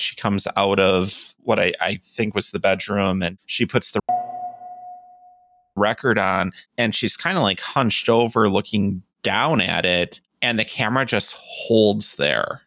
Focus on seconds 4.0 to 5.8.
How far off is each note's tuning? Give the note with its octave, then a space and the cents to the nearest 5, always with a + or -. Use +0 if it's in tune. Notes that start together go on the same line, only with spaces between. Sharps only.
F#5 -40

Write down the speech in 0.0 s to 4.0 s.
She comes out of what I, I think was the bedroom and she puts the